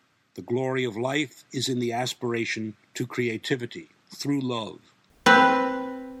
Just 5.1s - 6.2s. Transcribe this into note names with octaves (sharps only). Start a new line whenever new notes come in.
C4 B4